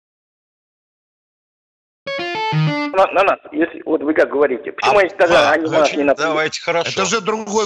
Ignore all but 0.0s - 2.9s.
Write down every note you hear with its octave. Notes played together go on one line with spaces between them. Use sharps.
C#5
F4
A4
D#3
D4